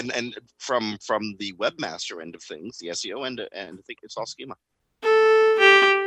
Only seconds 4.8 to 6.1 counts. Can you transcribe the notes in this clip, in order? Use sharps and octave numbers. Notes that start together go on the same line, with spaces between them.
A4
G4